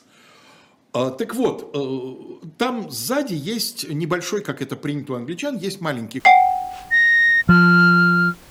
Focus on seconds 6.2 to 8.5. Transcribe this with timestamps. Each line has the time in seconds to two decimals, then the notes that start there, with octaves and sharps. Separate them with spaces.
6.25 F#5 G5 C7
6.91 A#6
7.49 F3 F6